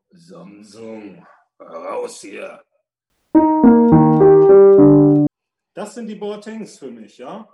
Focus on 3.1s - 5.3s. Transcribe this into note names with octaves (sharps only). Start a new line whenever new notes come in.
D#4
A#3
D#3
G4
G3
D3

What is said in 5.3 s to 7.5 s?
Das sind die Boatengs für mich, ja.